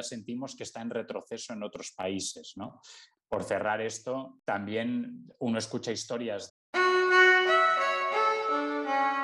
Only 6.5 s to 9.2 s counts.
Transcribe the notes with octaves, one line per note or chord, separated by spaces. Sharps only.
F#4
F#4
E5
C#5
A4
D4
C#4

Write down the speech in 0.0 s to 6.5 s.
sentimos que está en retroceso en otros países. ¿no? Por cerrar esto, también uno escucha historias